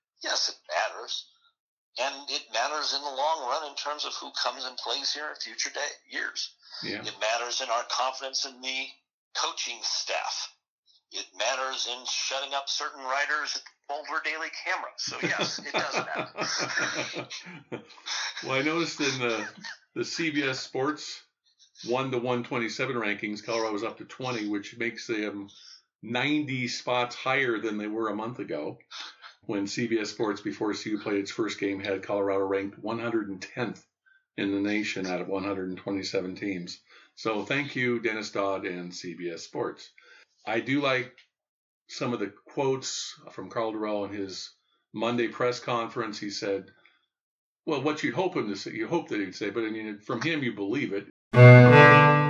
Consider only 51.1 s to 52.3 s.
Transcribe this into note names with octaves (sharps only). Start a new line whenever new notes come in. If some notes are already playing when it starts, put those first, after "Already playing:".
B2 B3
D3